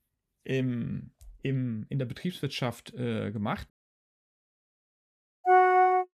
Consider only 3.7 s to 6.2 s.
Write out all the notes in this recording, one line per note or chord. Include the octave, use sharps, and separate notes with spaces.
F#4 F#5